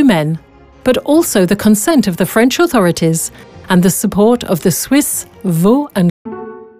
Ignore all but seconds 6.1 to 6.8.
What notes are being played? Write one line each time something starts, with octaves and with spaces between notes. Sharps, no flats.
A3
F#4
A4